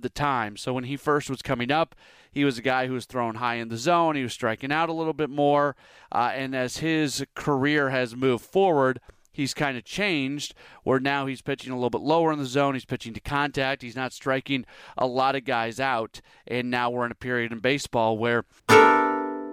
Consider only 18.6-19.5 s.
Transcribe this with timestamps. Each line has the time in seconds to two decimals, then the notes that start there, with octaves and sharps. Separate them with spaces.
18.69 B3 D4 G4 A4 A#4 E5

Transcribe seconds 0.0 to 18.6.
the time. So when he first was coming up, he was a guy who was thrown high in the zone. He was striking out a little bit more. Uh, and as his career has moved forward, he's kind of changed where now he's pitching a little bit lower in the zone. He's pitching to contact. He's not striking a lot of guys out. And now we're in a period in baseball where